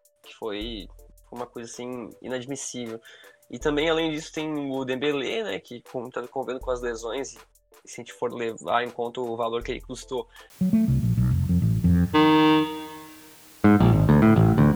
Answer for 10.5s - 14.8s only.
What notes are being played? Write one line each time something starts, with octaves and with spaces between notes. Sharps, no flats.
F#3
A3
C2
A#1
B1
F1
F2
A1
F2
D#3
G#2
A#1
G#1
D2
A2
A1
D2